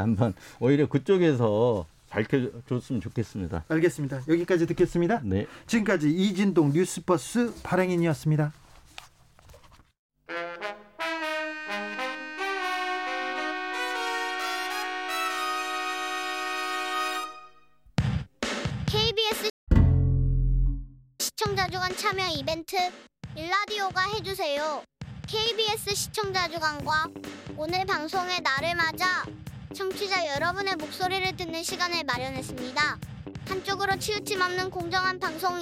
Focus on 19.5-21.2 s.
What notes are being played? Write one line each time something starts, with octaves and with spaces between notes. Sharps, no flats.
F1 C#4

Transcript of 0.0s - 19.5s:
한번 오히려 그쪽에서 밝혀줬으면 좋겠습니다. 알겠습니다. 여기까지 듣겠습니다. 네. 지금까지 이진동 뉴스버스 발행인이었습니다. KBS